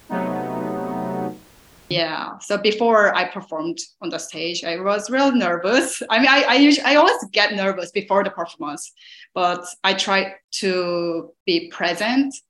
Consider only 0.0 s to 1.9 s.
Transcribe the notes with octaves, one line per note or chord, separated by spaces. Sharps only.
C3 F#3 A3 B3 D#4